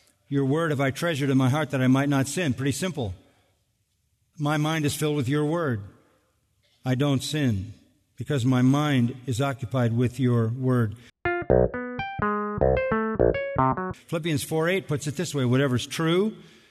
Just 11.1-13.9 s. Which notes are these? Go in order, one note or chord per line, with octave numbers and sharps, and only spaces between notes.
F4
B1
B3
G5
G#3
C2
C5
A3
A#1
C#5
C3
F#3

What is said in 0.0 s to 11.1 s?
Your Word have I treasured in my heart that I might not sin. Pretty simple. My mind is filled with your Word. I don't sin because my mind is occupied with your Word.